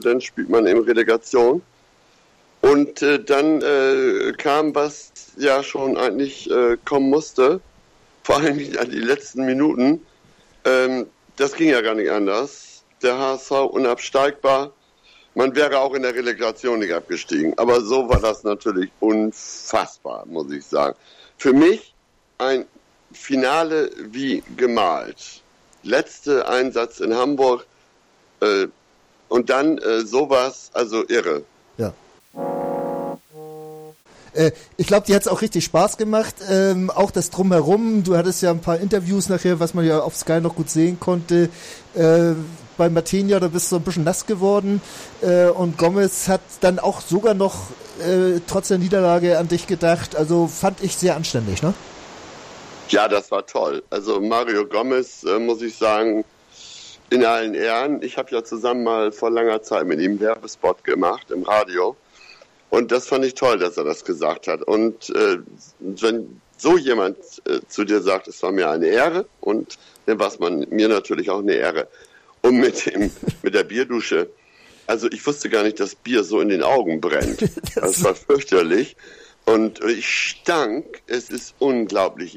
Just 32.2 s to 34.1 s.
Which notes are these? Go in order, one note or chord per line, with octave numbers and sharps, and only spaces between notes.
E3 F#3 A#3 B3 C#4
D#3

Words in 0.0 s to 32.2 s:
Äh, dann spielt man in Relegation. Und äh, dann äh, kam, was ja schon eigentlich kommen musste, vor allem an die letzten Minuten. Ähm, das ging ja gar nicht anders der HSV unabsteigbar. Man wäre auch in der Relegation nicht abgestiegen. Aber so war das natürlich unfassbar, muss ich sagen. Für mich ein Finale wie gemalt. Letzte Einsatz in Hamburg äh, und dann äh, sowas, also irre. Ja.